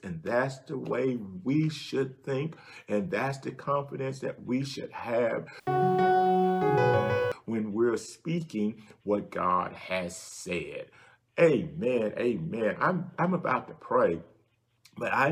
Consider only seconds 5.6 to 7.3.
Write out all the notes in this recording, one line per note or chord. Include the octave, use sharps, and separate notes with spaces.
C#3 F#4
F#3
F#3 F#4
D#3 G#4
C#3
B2 B4
G#2 C#5
B4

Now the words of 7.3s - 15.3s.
when we're speaking what God has said. Amen. Amen. I'm I'm about to pray but I